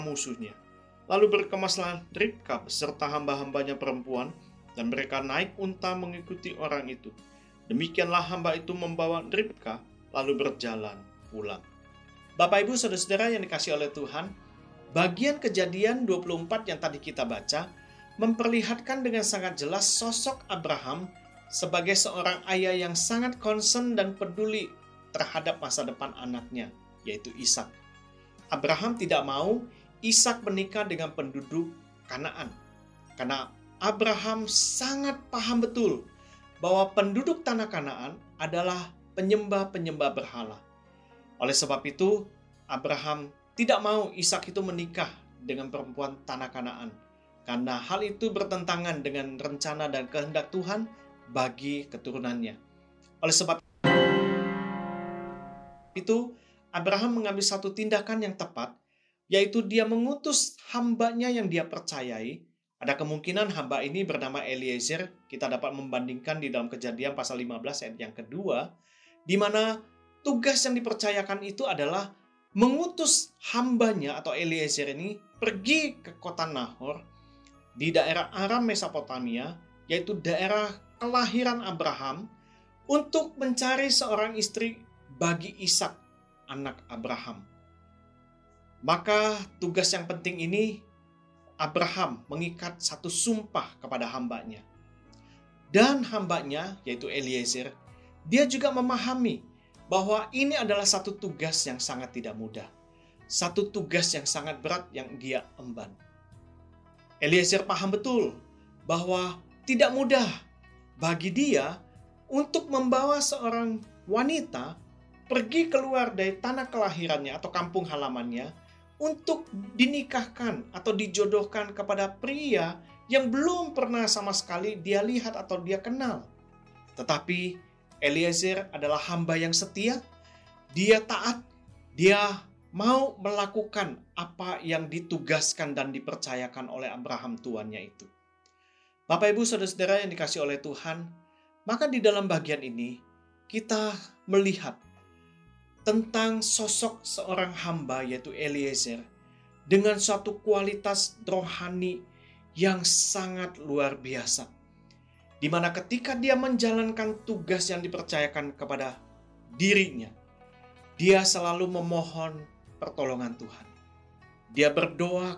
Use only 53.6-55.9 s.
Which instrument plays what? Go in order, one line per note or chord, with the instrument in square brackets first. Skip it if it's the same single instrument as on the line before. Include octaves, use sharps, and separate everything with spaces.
[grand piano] C#3 F3 G3 C5 B6 F#7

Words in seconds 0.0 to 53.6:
musuhnya. Lalu berkemaslah Ribka beserta hamba-hambanya perempuan, dan mereka naik unta mengikuti orang itu. Demikianlah hamba itu membawa Ribka, lalu berjalan pulang. Bapak Ibu Saudara-saudara yang dikasih oleh Tuhan, bagian kejadian 24 yang tadi kita baca, memperlihatkan dengan sangat jelas sosok Abraham sebagai seorang ayah yang sangat concern dan peduli terhadap masa depan anaknya, yaitu Ishak. Abraham tidak mau Ishak menikah dengan penduduk Kanaan, karena Abraham sangat paham betul bahwa penduduk tanah Kanaan adalah penyembah-penyembah berhala. Oleh sebab itu, Abraham tidak mau Ishak itu menikah dengan perempuan tanah Kanaan, karena hal itu bertentangan dengan rencana dan kehendak Tuhan bagi keturunannya. Oleh sebab